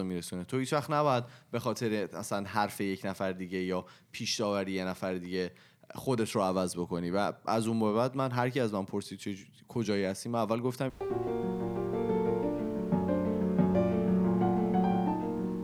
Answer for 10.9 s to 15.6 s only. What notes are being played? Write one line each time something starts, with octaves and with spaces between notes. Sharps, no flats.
G4
A#2 F#4
A#3
F#3
A#2
A#2 G4
A#3 A4
F#3 A4
A#2 A#4
D4
A3
F#3
F#2
D4 C5
A3
F#3
F#2
A#2 D5
A3
F#3
A#2
A#2 F#5
A3
F#3 F#5
G5
A#2
F#5
D#4 A5
A#3
F#3